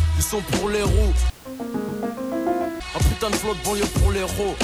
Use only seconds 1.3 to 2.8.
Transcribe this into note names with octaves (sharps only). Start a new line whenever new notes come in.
C4
A#3
G#3
G#3
A#3
C4
E4
F4
E4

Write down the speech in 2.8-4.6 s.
un putain de flotte banlieue pour les ros.